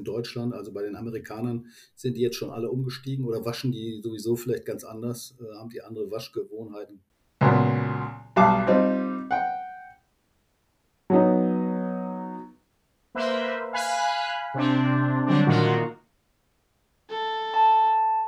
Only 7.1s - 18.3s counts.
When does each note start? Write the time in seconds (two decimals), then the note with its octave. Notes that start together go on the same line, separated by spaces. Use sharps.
7.41 C#2 A#2 F#3 B3
8.36 B1 G3 F5 A5 D6
8.67 G3 C4 D#4 F4 G4
9.31 F#5 G5
11.10 F#3 B3 D#4
13.15 A#3 B4 C5 E5
13.73 F5 G#5 B5 F#6
14.54 C3 C4 D4
15.26 D3 F#3 G3 C4 D4
15.47 A#2 D#3 A#3 F4 F#4
17.10 A4
17.54 A5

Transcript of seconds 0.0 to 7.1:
Deutschland? Also bei den Amerikanern sind die jetzt schon alle umgestiegen oder waschen die sowieso vielleicht ganz anders? Äh, haben die andere Waschgewohnheiten?